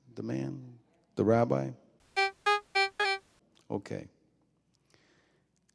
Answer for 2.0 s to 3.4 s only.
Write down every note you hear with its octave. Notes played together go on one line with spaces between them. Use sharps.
G4
G#4
G4
G#4
G4